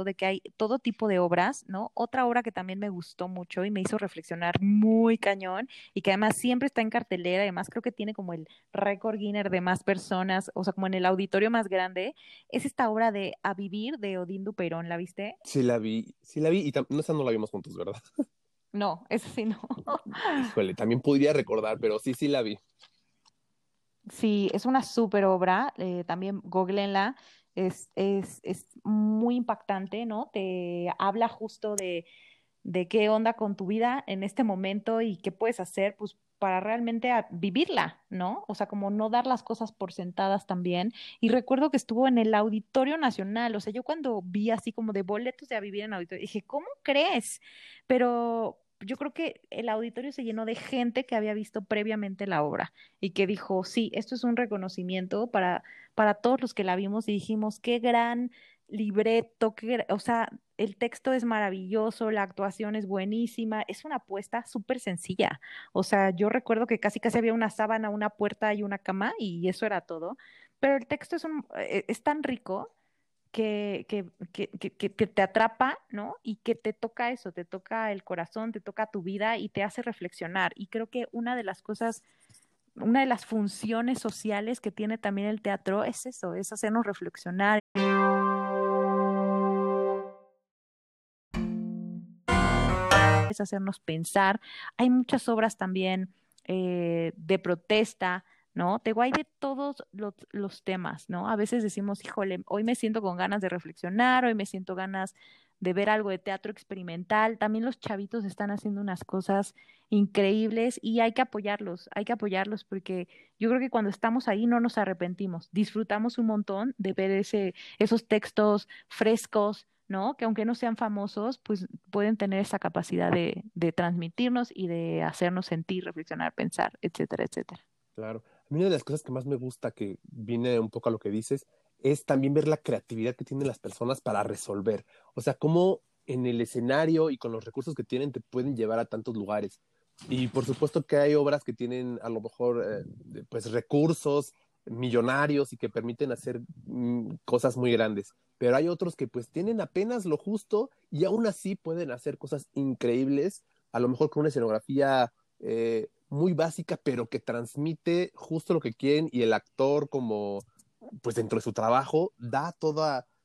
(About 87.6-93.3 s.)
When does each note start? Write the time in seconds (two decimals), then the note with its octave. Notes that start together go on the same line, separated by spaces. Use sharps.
87.75 G3 G4 C5
91.34 F3 A3
92.29 D#1 F#3 B3 F4 G4
92.69 G2 F#3
92.91 G#2 D#3 F3 G3